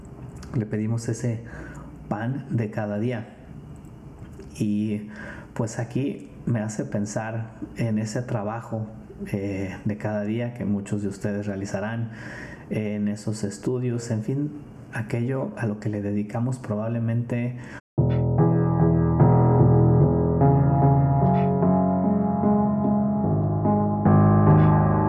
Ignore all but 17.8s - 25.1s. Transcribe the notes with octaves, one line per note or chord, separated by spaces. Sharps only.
E1
E2
E2
E1
E1
E1
C#3
C#3
F#2
F#2
G#3
G#3
G#3
G#1
G#3
G#1
D#2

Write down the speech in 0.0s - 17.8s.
Le pedimos ese pan de cada día. Y pues aquí me hace pensar en ese trabajo eh, de cada día que muchos de ustedes realizarán, en esos estudios, en fin, aquello a lo que le dedicamos probablemente